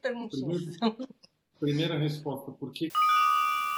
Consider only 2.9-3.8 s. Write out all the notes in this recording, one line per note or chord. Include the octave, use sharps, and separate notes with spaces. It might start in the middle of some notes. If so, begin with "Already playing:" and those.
D#6
D7
F#6
D6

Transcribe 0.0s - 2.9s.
perguntinhas. Primeira resposta, por que,